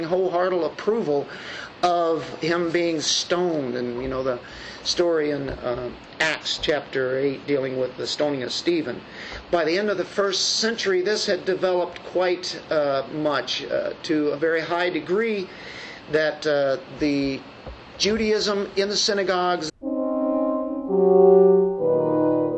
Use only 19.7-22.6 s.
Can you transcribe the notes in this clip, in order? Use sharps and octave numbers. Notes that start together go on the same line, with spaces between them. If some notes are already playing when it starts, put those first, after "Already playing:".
C4 C#4 D#4
F#3 G4
A#2 D#3 D#4 B4